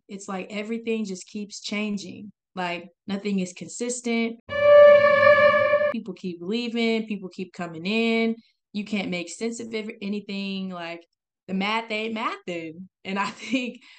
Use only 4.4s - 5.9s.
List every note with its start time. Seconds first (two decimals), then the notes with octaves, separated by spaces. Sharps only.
4.51 C#5 D5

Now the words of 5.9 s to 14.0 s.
People keep leaving, people keep coming in. You can't make sense of anything. Like the math ain't mathing. And I think